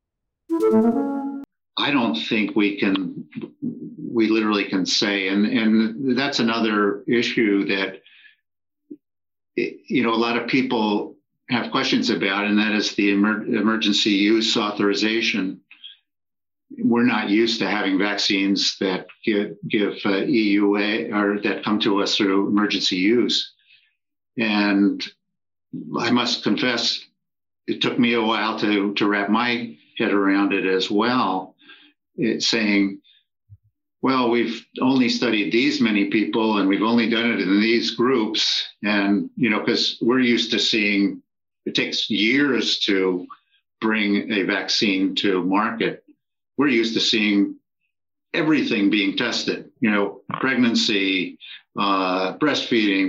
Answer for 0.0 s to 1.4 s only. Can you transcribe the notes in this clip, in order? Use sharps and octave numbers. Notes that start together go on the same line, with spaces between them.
E4
A4
A3
A#3
C#4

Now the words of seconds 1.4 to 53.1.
I don't think we can we literally can say, and and that's another issue that you know a lot of people have questions about, and that is the emer- emergency use authorization. We're not used to having vaccines that give, give uh, EUA or that come to us through emergency use. And I must confess, it took me a while to, to wrap my head around it as well. It's saying, well, we've only studied these many people and we've only done it in these groups. And, you know, because we're used to seeing it takes years to bring a vaccine to market. We're used to seeing everything being tested, you know, pregnancy, uh, breastfeeding,